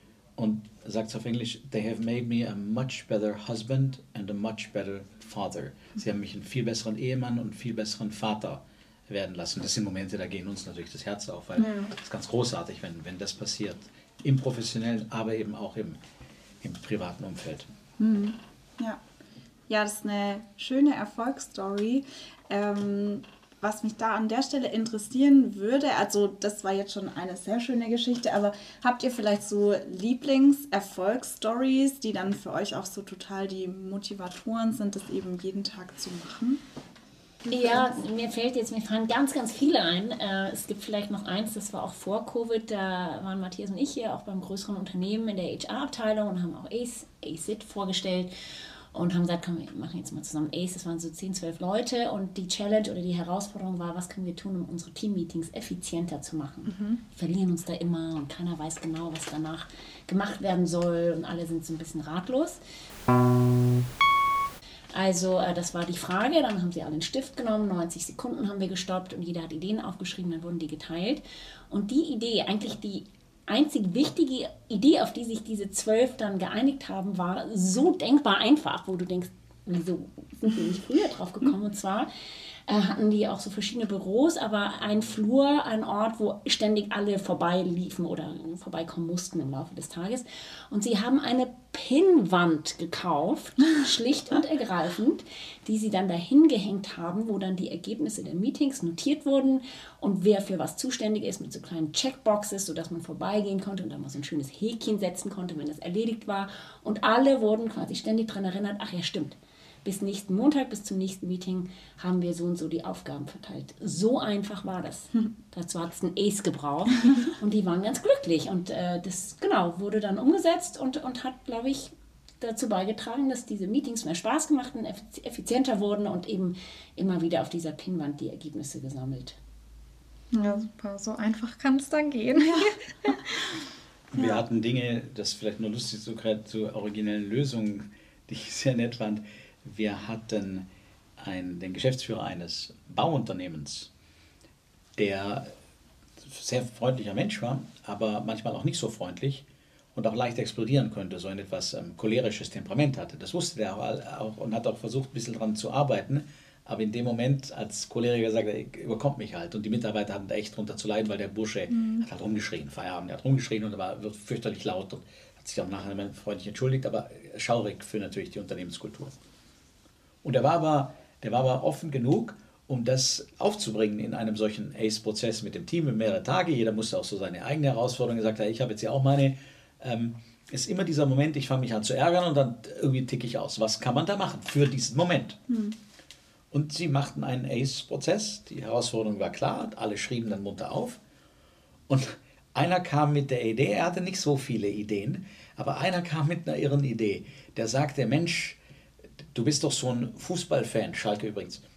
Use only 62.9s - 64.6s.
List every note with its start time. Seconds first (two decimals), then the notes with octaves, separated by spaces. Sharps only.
63.08 B2
64.01 C#6